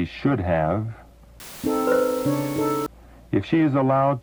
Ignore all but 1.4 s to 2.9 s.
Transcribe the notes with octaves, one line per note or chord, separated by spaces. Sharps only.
C4 D#4 A4
B4 C5
C#3 D4 C#5
D#4 A4